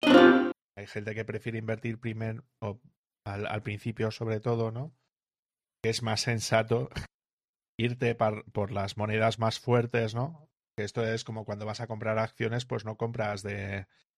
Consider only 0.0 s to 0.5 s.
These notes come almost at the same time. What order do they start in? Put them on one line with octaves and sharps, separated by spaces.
D#5 D4 C4 F4 G4